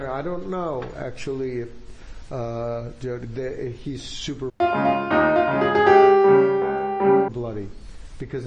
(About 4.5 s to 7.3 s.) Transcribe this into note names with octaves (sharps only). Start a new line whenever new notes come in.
F4
C#3 G#3
F4
D#2 D#4
F4
C#3 G#3
G#4
G#4
C#2 G4
C#3 G3
C#2
C#3 G3